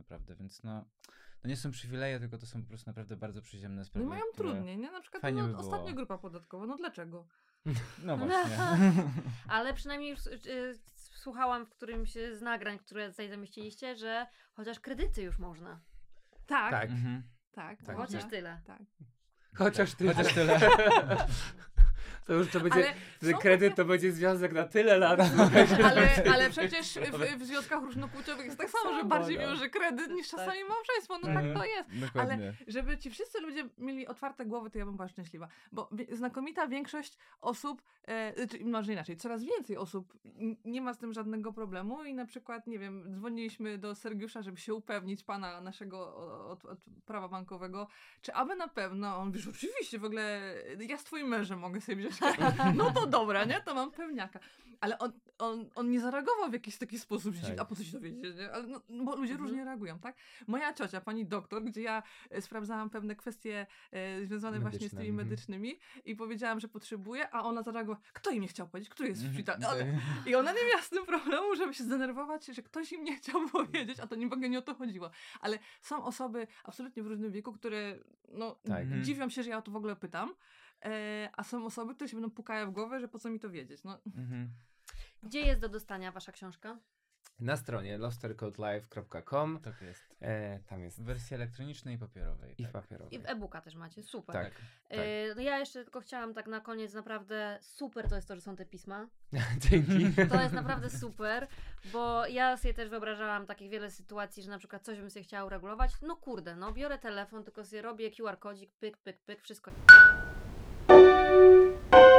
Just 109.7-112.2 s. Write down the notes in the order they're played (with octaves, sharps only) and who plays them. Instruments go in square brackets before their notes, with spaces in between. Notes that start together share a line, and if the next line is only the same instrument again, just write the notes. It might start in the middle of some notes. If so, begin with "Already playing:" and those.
[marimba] F#6
[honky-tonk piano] F#4 D5
C5 F#5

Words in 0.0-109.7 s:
naprawdę, więc no, no nie są przywileje, tylko to są po prostu naprawdę bardzo przyziemne sprawy. No mają trudniej, nie? Na przykład no, by ostatnia grupa podatkowa, no dlaczego? No właśnie. Ale przynajmniej już y, słuchałam w którymś z nagrań, które tutaj zamieściliście, że chociaż kredyty już można. Tak. Tak. Mhm. Tak, tak. Chociaż tyle. Tak. Chociaż tyle. Chociaż tyle. To już to będzie, ale kredyt to będzie związek na tyle lat. Ale, ale przecież w, w związkach różnopłciowych jest tak samo, że bardziej no. wiąże kredyt niż tak. czasami małżeństwo. No tak to jest. Dokładnie. Ale żeby ci wszyscy ludzie mieli otwarte głowy, to ja bym była szczęśliwa. Bo znakomita większość osób, e, może inaczej, coraz więcej osób nie ma z tym żadnego problemu i na przykład, nie wiem, dzwoniliśmy do Sergiusza, żeby się upewnić pana naszego od, od prawa bankowego, czy aby na pewno, on wiesz, oczywiście w ogóle ja z twoim mężem mogę sobie wziąć. No to dobra, nie? To mam pewniaka. Ale on, on, on nie zareagował w jakiś taki sposób, tak. a po co się dowiedzieć, nie? Ale no, bo ludzie mhm. różnie reagują, tak? Moja ciocia, pani doktor, gdzie ja e, sprawdzałam pewne kwestie e, związane Medyczne. właśnie z tymi mhm. medycznymi i powiedziałam, że potrzebuję, a ona zareagowała, kto im nie chciał powiedzieć, który jest w mhm. szpitalu? I ona nie miała z tym problemu, żeby się zdenerwować, że ktoś im nie chciał powiedzieć, a to nie w ogóle nie o to chodziło. Ale są osoby absolutnie w różnym wieku, które no, tak. dziwią się, że ja o to w ogóle pytam, a są osoby, które się będą pukają w głowę, że po co mi to wiedzieć. No. Mhm. Gdzie jest do dostania wasza książka? Na stronie lovestorycodelive.com. Tak jest. E, tam jest. W wersji elektronicznej i papierowej. I tak. w papierowej. I w e-booka też macie, super. Tak. E, tak. no ja jeszcze tylko chciałam tak na koniec, naprawdę super to jest to, że są te pisma. Dzięki. To jest naprawdę super, bo ja sobie też wyobrażałam takich wiele sytuacji, że na przykład coś bym sobie chciała uregulować. No kurde, no biorę telefon, tylko sobie robię QR kodzik, pyk, pyk, pyk, wszystko